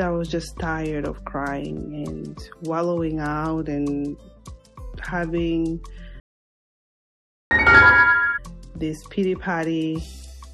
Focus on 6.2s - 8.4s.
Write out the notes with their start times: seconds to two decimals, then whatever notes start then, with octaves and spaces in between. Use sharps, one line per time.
7.51 A#6
7.59 C#7
7.67 F6
7.74 G#6
7.82 B5